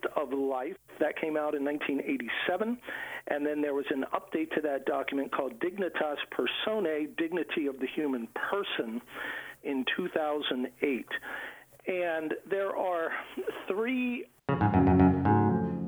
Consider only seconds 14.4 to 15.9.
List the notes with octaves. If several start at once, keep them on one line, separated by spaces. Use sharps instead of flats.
F2 C#3
G#2
F#2 C#3 F#3 C#4
F#2
F#2 C#3
G#2 F#3 A3
F2